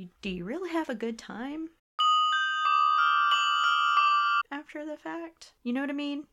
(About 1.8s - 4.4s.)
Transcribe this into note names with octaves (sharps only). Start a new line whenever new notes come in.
D#6 F#7
G6
D6
F6
D6 F#7
F6
D6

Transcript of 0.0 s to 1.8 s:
do you really have a good time?